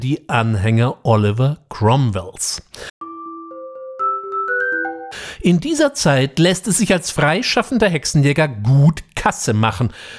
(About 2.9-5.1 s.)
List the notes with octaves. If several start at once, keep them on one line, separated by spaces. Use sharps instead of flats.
E4 D6
E4
C5
C5
G4 E6
G4
E6
B4 F#6
G6
E4 F#6
G5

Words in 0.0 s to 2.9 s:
die Anhänger Oliver Cromwells.